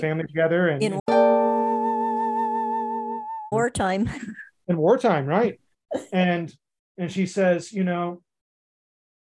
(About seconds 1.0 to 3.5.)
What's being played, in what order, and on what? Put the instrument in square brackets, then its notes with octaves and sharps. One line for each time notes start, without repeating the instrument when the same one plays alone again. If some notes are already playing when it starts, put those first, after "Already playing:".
[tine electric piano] A#3 G#4 A#4 [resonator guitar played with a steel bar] D5 G5 [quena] A5